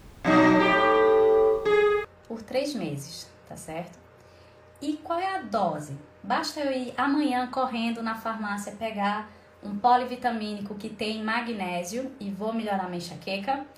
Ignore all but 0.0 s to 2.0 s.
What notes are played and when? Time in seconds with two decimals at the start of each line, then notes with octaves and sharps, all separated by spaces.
0.24 B2 F#3 D#4
0.55 A2 G4
1.65 G#4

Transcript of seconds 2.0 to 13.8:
por três meses, tá certo? E qual é a dose? Basta eu ir amanhã correndo na farmácia pegar um polivitamínico que tem magnésio e vou melhorar minha enxaqueca?